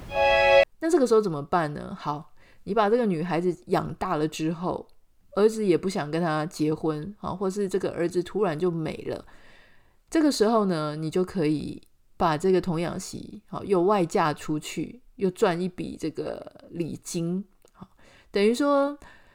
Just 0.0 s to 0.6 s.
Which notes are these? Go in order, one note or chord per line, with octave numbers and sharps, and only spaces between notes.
F#4 C#5 E5 G#5